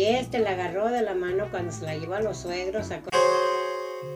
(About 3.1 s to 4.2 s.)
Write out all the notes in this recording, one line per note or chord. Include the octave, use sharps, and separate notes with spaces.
F#4 G#4 C5 C#5 F#5 C6